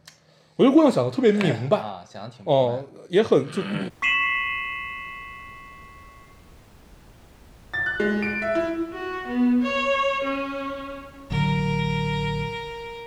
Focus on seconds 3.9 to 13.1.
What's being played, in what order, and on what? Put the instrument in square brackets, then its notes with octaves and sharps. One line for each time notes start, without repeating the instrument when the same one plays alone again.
[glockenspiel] C#6 B6 C7 D#7 E7 F#7
[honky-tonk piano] A6
F#6
G#3
D7
E5
E4
[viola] F#4
B3
C#5
C#4
[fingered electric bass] A1 D3 F#3 [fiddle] A#4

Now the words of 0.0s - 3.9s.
我觉得姑娘想的特别明白，啊，想的挺明白哦、也很就